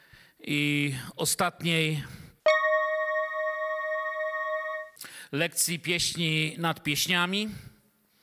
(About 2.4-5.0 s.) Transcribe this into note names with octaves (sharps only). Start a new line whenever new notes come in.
D#5 C#6 A#6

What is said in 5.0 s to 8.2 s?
lekcji pieśni nad pieśniami,